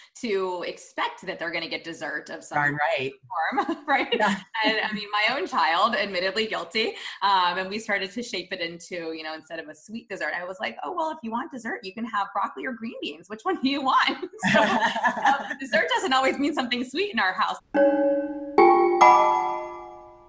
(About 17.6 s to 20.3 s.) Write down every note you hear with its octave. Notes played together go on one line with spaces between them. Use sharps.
D4 D#4 C#5
F4 G4 G5 G#5
D#5 F#5 G#5 A5 B5 D6